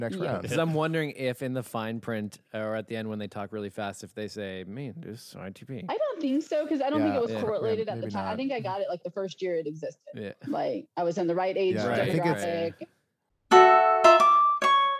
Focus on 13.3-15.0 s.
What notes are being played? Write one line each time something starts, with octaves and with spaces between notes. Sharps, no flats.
F#4 A4 E5
F4 E5 A#5 C6
D6
C#5 C#6